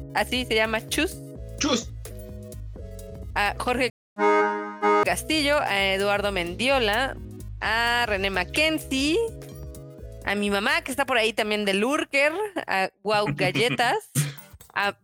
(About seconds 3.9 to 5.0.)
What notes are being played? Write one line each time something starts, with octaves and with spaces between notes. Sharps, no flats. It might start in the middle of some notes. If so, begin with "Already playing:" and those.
G#3 D#4 G#4
G#3 D#4 G#4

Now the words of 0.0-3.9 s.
así se llama Chus. Chus. A Jorge